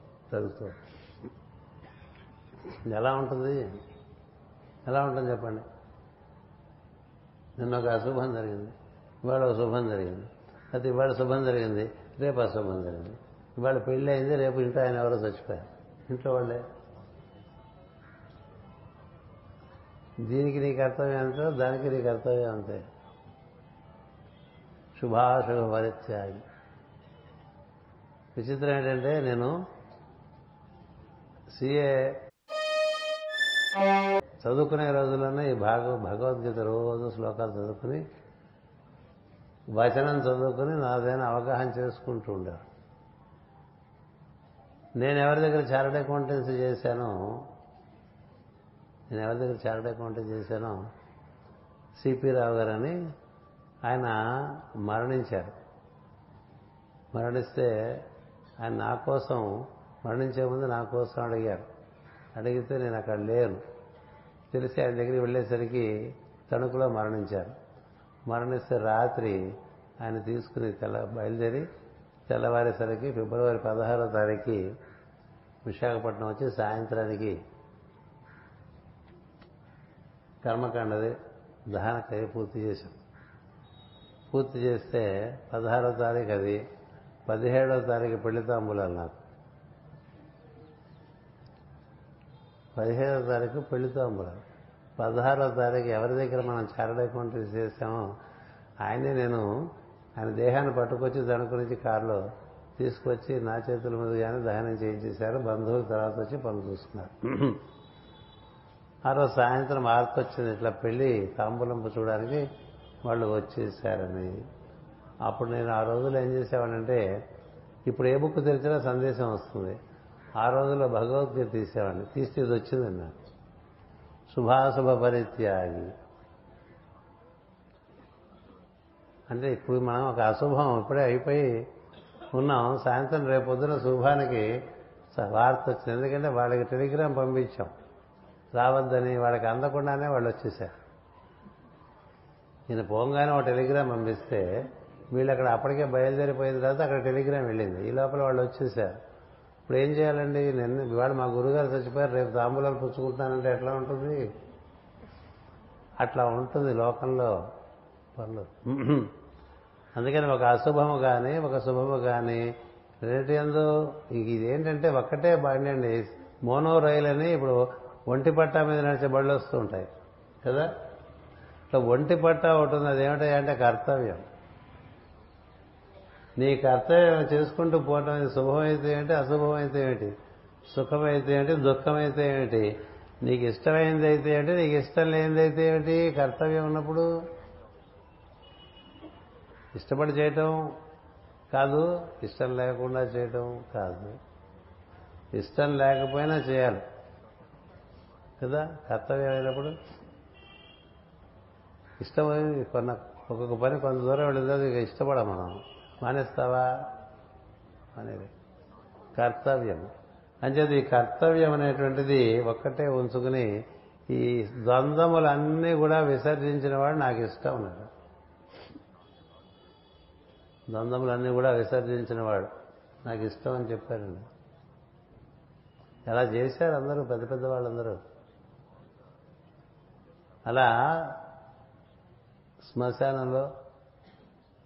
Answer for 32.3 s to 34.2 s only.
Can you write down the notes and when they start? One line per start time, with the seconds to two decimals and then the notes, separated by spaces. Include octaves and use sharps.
32.53 D#5
33.34 A6
33.77 G3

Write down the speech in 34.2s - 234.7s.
చదువుకునే రోజుల్లోనే ఈ భాగ భగవద్గీత రోజు శ్లోకాలు చదువుకుని వచనం చదువుకుని నాదైన అవగాహన చేసుకుంటూ ఉండారు నేను ఎవరి దగ్గర చార్టెడ్ అకౌంటెన్సీ చేశానో నేను ఎవరి దగ్గర చార్టెడ్ అకౌంటెన్సీ చేశానో సిపి రావు గారని ఆయన మరణించారు. మరణిస్తే ఆయన నా కోసం మరణించే ముందు నా కోసం అడిగారు. అడిగితే నేను అక్కడ లేను. తెలిసి ఆయన దగ్గరికి వెళ్ళేసరికి తణుకులో మరణించారు. మరణిస్తే రాత్రి ఆయన తీసుకుని తెల్ల బయలుదేరి తెల్లవారేసరికి ఫిబ్రవరి పదహారో తారీఖు విశాఖపట్నం వచ్చి సాయంత్రానికి కర్మకాండది దహనకై పూర్తి చేశాం పూర్తి చేస్తే పదహారో తారీఖు అది పదిహేడో తారీఖు పెళ్ళి తాంబూలాలు నాకు. పదిహేడో తారీఖు పెళ్ళి తాంబూలాలు పదహారో తారీఖు ఎవరి దగ్గర మనం చారడైకుంటే చేసామో ఆయనే నేను ఆయన దేహాన్ని పట్టుకొచ్చి దాని గురించి కారులో తీసుకొచ్చి నా చేతుల మీద కానీ దహనం చేయించేశారు. బంధువులు తర్వాత వచ్చి పనులు చూసుకున్నారు. ఆ రోజు సాయంత్రం ఆర్తి వచ్చింది. ఇట్లా పెళ్ళి తాంబూలంపు చూడడానికి వాళ్ళు వచ్చేసారని. అప్పుడు నేను ఆ రోజులు ఏం చేసేవాడంటే ఇప్పుడు ఏ బుక్ తెరిచినా సందేశం వస్తుంది. ఆ రోజుల్లో భగవద్గీత తీసేవాడిని. తీస్తే ఇది వచ్చింది నాకు శుభాశుభ పరిత్యాగి. అంటే ఇప్పుడు మనం ఒక అశుభం ఇప్పుడే అయిపోయి ఉన్నాం. సాయంత్రం రేపొద్దున శుభానికి వార్త వచ్చింది. ఎందుకంటే వాళ్ళకి టెలిగ్రామ్ పంపించాం. రావద్దని వాళ్ళకి అందకుండానే వాళ్ళు వచ్చేసారు. ఈయన పోగానే ఒక టెలిగ్రామ్ పంపిస్తే వీళ్ళు అక్కడ అప్పటికే బయలుదేరిపోయిన తర్వాత అక్కడ టెలిగ్రామ్ వెళ్ళింది. ఈ లోపల వాళ్ళు వచ్చేసారు. ఇప్పుడు ఏం చేయాలండి? నిన్న ఇవాళ మా గురుగారు చచ్చిపోయారు రేపు తాంబూలాలు పుచ్చుకుంటానంటే ఎట్లా ఉంటుంది? అట్లా ఉంటుంది లోకంలో. పనులు అందుకని ఒక అశుభము కానీ ఒక శుభము కానీ రెండింటి ఎందు ఇదేంటంటే ఒక్కటే బండి అండి. మోనో రైల్ అని ఇప్పుడు ఒంటి పట్టా మీద నడిచే బళ్ళు వస్తూ ఉంటాయి. కదా? ఇట్లా ఒంటి పట్టా ఒకటి ఉంది అదేమిటంటే కర్తవ్యం. నీ కర్తవ్యం చేసుకుంటూ పోవటం శుభమైతే ఏంటి అశుభమైతే ఏంటి? సుఖమైతే ఏంటి దుఃఖమైతే ఏమిటి నీకు ఇష్టమైనది అయితే ఏంటి నీకు ఇష్టం లేనిదైతే ఏమిటి కర్తవ్యం ఉన్నప్పుడు ఇష్టపడి చేయటం కాదు ఇష్టం లేకుండా చేయటం కాదు. ఇష్టం లేకపోయినా చేయాలి. కదా? కర్తవ్యం అయినప్పుడు? ఇష్టమైన కొన్న ఒక్కొక్క పని కొంత దూరం వెళ్ళేది ఇక ఇష్టపడం మనం. మానేస్తావా? అనేది కర్తవ్యం. అంచేది ఈ కర్తవ్యం అనేటువంటిది ఒక్కటే ఉంచుకుని ఈ ద్వంద్వములన్నీ కూడా విసర్జించిన వాడు నాకు ఇష్టం ఉన్నాడు. ద్వంద్వములన్నీ కూడా విసర్జించిన వాడు నాకు ఇష్టం అని చెప్పారండి. ఎలా చేశారు అందరూ? పెద్ద పెద్ద వాళ్ళందరూ? అలా శ్మశానంలో